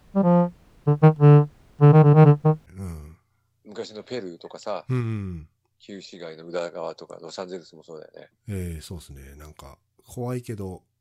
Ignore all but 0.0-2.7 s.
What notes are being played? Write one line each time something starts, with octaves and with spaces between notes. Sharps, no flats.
G3
F3
D3
D#3
D3
D3
D#3
D3
D#3
D3
D#3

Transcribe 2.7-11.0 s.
うん。昔のペルーとかさ、うんうん。旧市街の裏側とか、ロサンゼルスもそうだよね。ええそうですね。なんか、怖いけど、